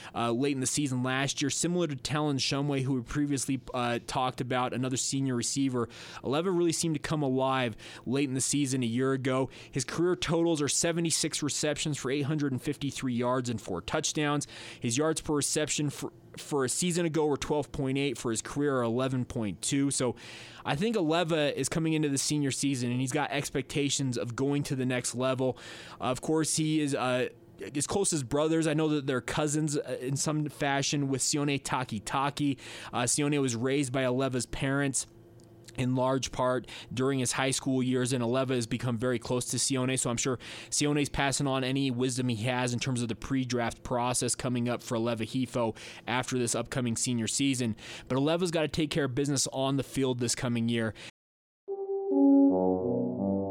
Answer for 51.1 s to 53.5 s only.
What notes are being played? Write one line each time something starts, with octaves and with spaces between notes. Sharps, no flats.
G4
C#4
F#2
B2
G2